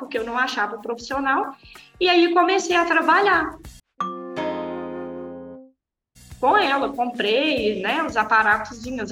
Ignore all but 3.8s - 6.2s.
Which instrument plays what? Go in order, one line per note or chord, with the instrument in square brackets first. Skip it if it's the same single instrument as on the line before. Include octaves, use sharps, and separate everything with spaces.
[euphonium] C4 [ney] F4 [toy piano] D6
[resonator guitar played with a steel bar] F2 G#3 D#4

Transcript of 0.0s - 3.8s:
porque eu não achava profissional, e aí comecei a trabalhar